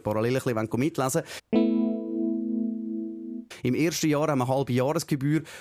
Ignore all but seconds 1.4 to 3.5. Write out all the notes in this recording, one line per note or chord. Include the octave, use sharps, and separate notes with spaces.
A3 B3 E4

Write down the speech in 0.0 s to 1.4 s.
parallel ein bisschen mitlesen wollen.